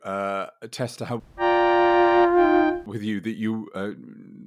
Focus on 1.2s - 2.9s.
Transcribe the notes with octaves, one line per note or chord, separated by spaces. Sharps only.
F4 D5 G5 A#5
D#4 G5